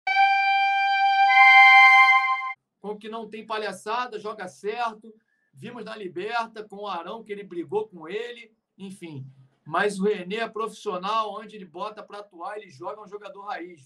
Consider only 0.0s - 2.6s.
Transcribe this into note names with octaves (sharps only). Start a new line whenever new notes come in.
G5
C6